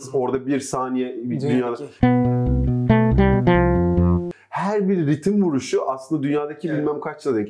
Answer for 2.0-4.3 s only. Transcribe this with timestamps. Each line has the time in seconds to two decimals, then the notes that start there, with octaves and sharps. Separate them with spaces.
2.03 B2 B3
2.25 B2
2.46 C2
2.67 B2
2.89 B2 A3
3.11 C2
3.18 G3
3.33 B2
3.47 F3
3.54 C2
3.75 F2
3.97 F2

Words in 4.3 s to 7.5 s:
Her bir ritim vuruşu aslında dünyadaki Evet. bilmem kaç yıl denk.